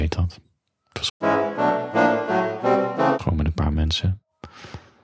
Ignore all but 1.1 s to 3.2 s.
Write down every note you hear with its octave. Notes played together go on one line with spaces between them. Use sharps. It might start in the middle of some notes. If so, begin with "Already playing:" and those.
G#2 E3 G#3 C#4 E4
B2 F#3 A3 D4
A2 F3 A#3 D4
A2 F#3 A3
B2 G3 C4
C#3 E3 A3 C4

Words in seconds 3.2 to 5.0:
gewoon met een paar mensen.